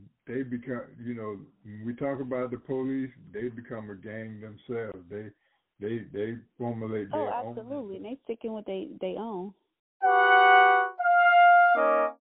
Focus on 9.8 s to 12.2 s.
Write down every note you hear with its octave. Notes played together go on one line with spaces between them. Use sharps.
F#4 G4 B4 F#5
F5
A#3 C#4 D#4 C#5 D#5 D6